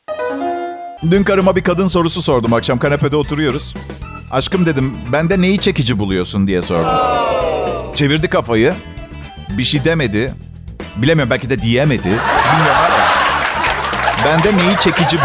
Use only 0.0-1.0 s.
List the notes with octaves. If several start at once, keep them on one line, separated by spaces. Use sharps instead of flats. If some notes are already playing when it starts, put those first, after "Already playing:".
D#5
B4
C#4
F4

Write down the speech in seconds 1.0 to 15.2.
Dün karıma bir kadın sorusu sordum akşam kanepede oturuyoruz. Aşkım dedim, bende neyi çekici buluyorsun diye sordum. Çevirdi kafayı. Bir şey demedi. Bilemiyorum belki de diyemedi. Bilmiyorum. Bende neyi çekici